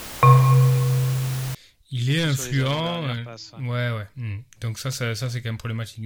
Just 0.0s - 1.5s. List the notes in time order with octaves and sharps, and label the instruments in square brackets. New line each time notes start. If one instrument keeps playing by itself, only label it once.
[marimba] C3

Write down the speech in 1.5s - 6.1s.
Il est influent. Euh, ouais, ouais. Hmm. Donc ça, ça, c'est quand même problématique.